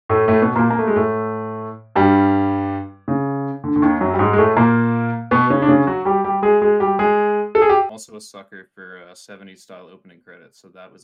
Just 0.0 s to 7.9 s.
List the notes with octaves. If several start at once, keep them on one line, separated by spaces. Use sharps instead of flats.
A2 A3
A2 A3
B2 B3
A#2 A#3
A#3
A3
G#3
A2 A3
G2 G3
C#3
D3
D3
D#2 D#3
F#2 F#3
G3
G#2 G#3
G#3
A2 A3
A#2 A#3
B2 B3
C#3 C#4
D4
C#3 C#4
F#3 F#4
G3 G4
G3 G4
G#3 G#4
G#3 G#4
G3 G4
G#3 G#4
A4
G#4
G4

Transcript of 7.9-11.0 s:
also a sucker for uh, 70s style opening credits, so that was